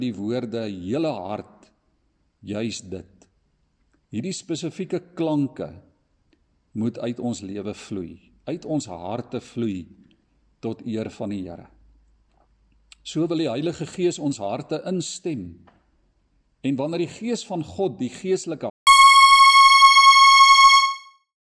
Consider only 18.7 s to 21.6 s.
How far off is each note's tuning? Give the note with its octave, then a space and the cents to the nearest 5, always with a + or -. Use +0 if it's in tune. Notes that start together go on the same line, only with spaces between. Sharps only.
C#6 -25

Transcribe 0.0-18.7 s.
die woorde hele hart juis dit. Hierdie spesifieke klanke moet uit ons lewe vloei, uit ons harte vloei tot eer van die Here. So wil die Heilige Gees ons harte instem. En wanneer die Gees van God die geestelike